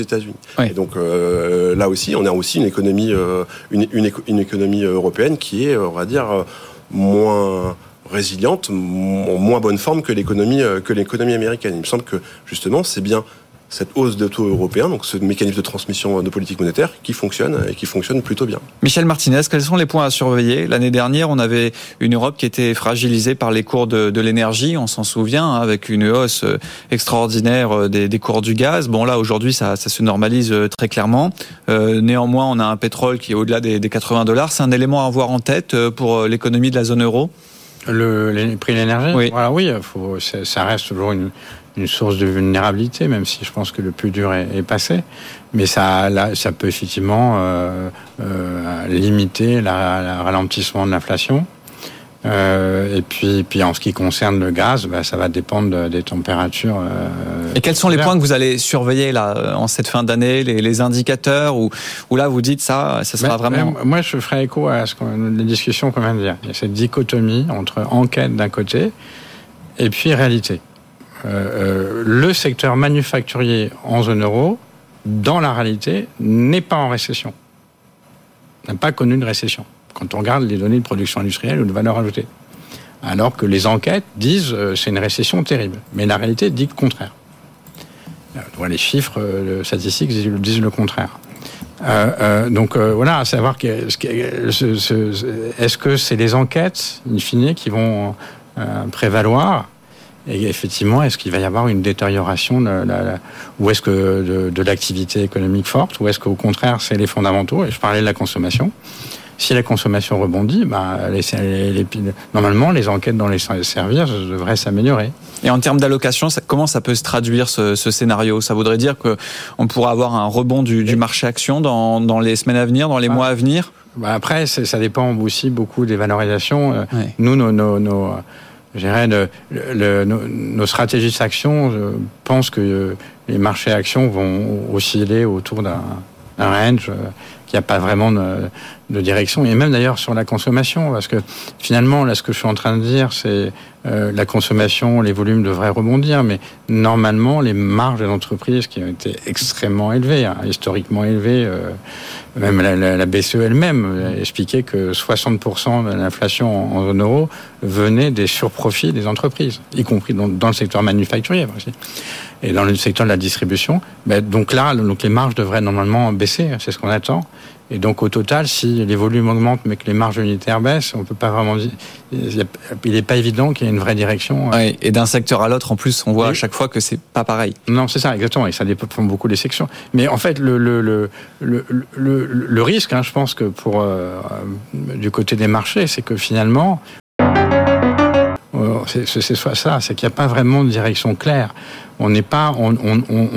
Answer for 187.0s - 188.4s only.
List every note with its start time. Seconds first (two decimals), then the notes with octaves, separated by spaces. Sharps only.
187.19 G1 F#2 D3 B3
187.35 G4
187.51 C#4
187.67 C#4
187.83 B3
187.98 D4
188.14 C#4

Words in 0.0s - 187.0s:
États-Unis. Et donc là aussi, on a aussi une économie, une, une, économie européenne qui est, on va dire, moins résiliente, en moins bonne forme que l'économie que l'économie américaine. Il me semble que justement, c'est bien cette hausse de taux européen, donc ce mécanisme de transmission de politique monétaire qui fonctionne et qui fonctionne plutôt bien. Michel Martinez, quels sont les points à surveiller? L'année dernière, on avait une Europe qui était fragilisée par les cours de, l'énergie, on s'en souvient, hein, avec une hausse euh, extraordinaire euh, des, cours du gaz. Bon là, aujourd'hui, ça, se normalise euh, très clairement. néanmoins, on a un pétrole qui est au-delà des, 80 dollars. C'est un élément à avoir en tête pour l'économie de la zone euro? Le, prix de l'énergie? Oui, voilà, oui faut, ça reste toujours une, une source de vulnérabilité, même si je pense que le plus dur est, passé. Mais ça, là, ça peut effectivement euh, euh, limiter le ralentissement de l'inflation. Euh, et puis, puis en ce qui concerne le gaz, bah, ça va dépendre des températures. et quels sont les points que vous allez surveiller là en cette fin d'année, les, indicateurs où, où là vous dites ça, ça sera vraiment. moi, je ferai écho à ce les discussions qu'on vient de dire. Il y a cette dichotomie entre enquête d'un côté et puis réalité. Euh, le secteur manufacturier en zone euro, dans la réalité, n'est pas en récession. N'a pas connu de récession. Quand on regarde les données de production industrielle ou de valeur ajoutée. Alors que les enquêtes disent euh, c'est une récession terrible. Mais la réalité dit le contraire. Euh, les chiffres statistiques disent le contraire. donc voilà, à savoir est-ce que c'est les enquêtes, in fine, qui vont prévaloir et effectivement, est-ce qu'il va y avoir une détérioration de la, ou est-ce que de, l'activité économique forte, ou est-ce qu'au contraire c'est les fondamentaux? Et je parlais de la consommation. Si la consommation rebondit, bah, normalement les enquêtes dans les services devraient s'améliorer. Et en termes d'allocation, comment ça peut se traduire ce, scénario? Ça voudrait dire qu'on pourra avoir un rebond du, marché action dans, les semaines à venir, dans les mois à venir? Bah Après, ça dépend aussi beaucoup des valorisations. Euh, nous, nos, nos dirais, le, nos, stratégies d'action je pense que les marchés actions vont osciller autour d'un range euh, qui n'a pas vraiment de, de, direction. Et même d'ailleurs sur la consommation, parce que finalement, là, ce que je suis en train de dire, c'est euh, la consommation, les volumes devraient rebondir, mais normalement, les marges des entreprises qui ont été extrêmement élevées, hein, historiquement élevées, euh, même la, BCE elle-même expliquait que 60% de l'inflation en zone euro venait des surprofits des entreprises, y compris dans, le secteur manufacturier et dans le secteur de la distribution. Mais donc là, donc les marges devraient normalement baisser, c'est ce qu'on attend. Et donc au total, si les volumes augmentent mais que les marges unitaires baissent, on peut pas vraiment. Il n'est pas évident qu'il y ait une vraie direction. et d'un secteur à l'autre, en plus, on voit à chaque fois que c'est pas pareil. Non, c'est ça, exactement. Et ça dépend beaucoup des sections. Mais en fait, le, le, le, le, risque, hein, je pense que pour euh, du côté des marchés, c'est que finalement,